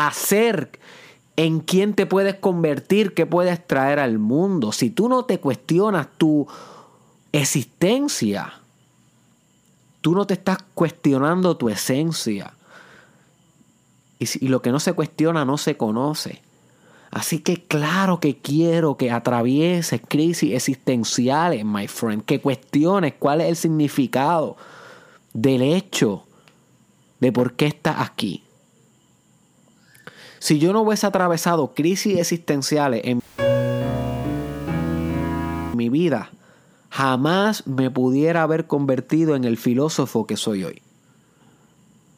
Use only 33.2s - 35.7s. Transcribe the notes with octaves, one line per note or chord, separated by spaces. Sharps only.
B2 C#5
C#2
D3
E2
C#3